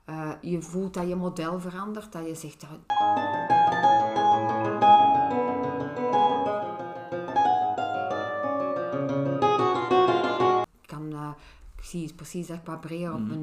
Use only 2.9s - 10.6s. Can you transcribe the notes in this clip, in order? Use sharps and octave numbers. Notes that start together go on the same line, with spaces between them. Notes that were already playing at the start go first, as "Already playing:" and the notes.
Already playing: G#5
G#2
D4 A5
F3
F3 G#5
F3
A5
A2 G#5
A2
G#3 G#5
A2
A2
G#3
G#3 G#5
F#2
D3
B3
F#2
D3
D3
B3
G#3 G#5
F#2
G#3
F3
F3
F3
F3
F#2 A5
G#5
G#2 F#5
G#2
G#2 F5
F#3
G#2 D5
G#2
C#4
F#3
F3
C#3
C#3
F3
F3 G#4
D4 F#4
D4 F4
F3 F#4
G#3 F4
D4 F4
G#3 F#4